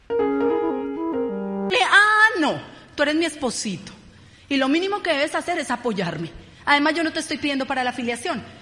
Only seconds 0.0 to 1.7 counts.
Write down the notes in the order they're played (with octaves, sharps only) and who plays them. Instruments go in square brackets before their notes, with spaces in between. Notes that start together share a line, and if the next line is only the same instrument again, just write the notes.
[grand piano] A#4
[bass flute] C#4 [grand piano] G#4
[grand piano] A#4
[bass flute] E4 [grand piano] G#4
[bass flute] E4
C4
C#4
E4
[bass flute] C4 [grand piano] A#4
[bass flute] G3